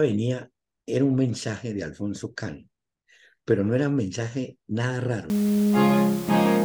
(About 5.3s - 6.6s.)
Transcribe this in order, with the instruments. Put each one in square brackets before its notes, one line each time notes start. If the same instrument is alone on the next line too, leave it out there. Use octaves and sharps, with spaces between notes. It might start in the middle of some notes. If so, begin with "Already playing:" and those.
Already playing: [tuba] G#3
[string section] C#3 F3 C#4 F4 G#4
[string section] C#3 F3 A#3 D#4 G#4 [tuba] G#3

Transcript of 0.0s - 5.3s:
venía, era un mensaje de Alfonso Cano, pero no era un mensaje nada raro,